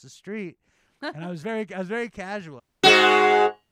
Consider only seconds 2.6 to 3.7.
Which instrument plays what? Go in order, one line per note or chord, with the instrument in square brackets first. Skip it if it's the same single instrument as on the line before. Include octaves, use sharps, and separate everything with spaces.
[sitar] G#2 G#3 F#4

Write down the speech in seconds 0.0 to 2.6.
the street and I was very I was very casual.